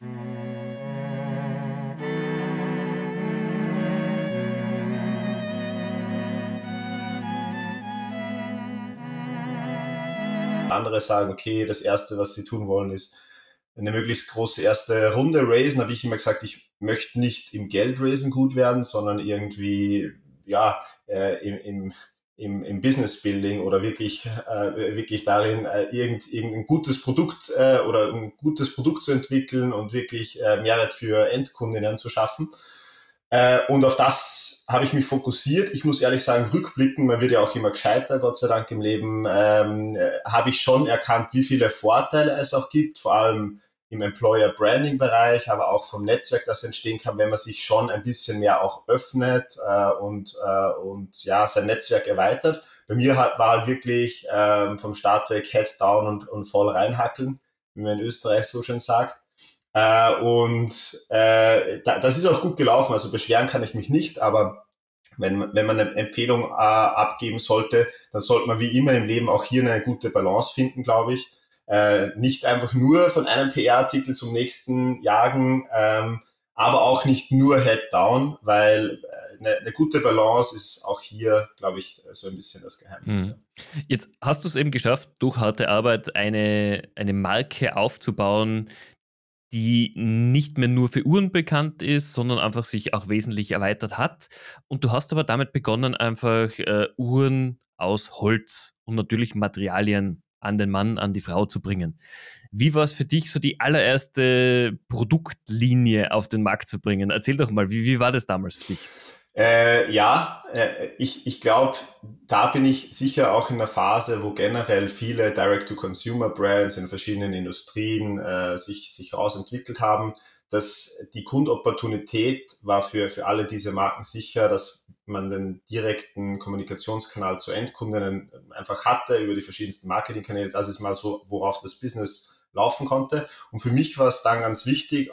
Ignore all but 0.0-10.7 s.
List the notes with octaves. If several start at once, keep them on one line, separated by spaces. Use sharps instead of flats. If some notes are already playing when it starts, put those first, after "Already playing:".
Already playing: B2 A3
C#5
C#3 E3 A3
D#3 F#3 B3 A4
A4
D#3 F#3 A3
C#5
B2 F#3 A3
D#5
A2 F#3 B3
D#5
A2 F#3 B3 F#5
G#5
A5
A2 G#3 B3 G#5
E5
C#3 E3 B3
E5
D#3 G#3 B3